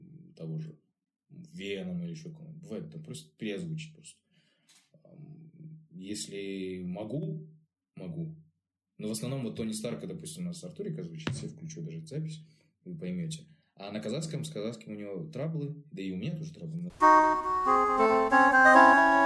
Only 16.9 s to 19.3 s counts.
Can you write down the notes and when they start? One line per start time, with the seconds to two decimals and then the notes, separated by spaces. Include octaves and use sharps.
17.01 D#4 F#4
17.23 F#4
17.44 F#4
17.66 C4 G#4
17.88 C4
17.99 A3 A4
18.09 C4
18.31 C4 C#4 C#5
18.52 C4 C5
18.65 D#5
18.74 C#4 E4 C#5
18.96 E4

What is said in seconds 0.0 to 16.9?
того же Веном или еще кого-нибудь. Бывает, там просто переозвучить просто. Если могу, могу. Но в основном вот Тони Старка, допустим, у нас Артурик озвучит, я включу даже запись, вы поймете. А на казахском, с казахским у него траблы, да и у меня тоже траблы, но